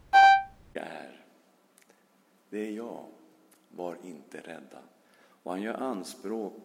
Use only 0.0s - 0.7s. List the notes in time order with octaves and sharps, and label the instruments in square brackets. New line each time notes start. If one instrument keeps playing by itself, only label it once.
[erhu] G5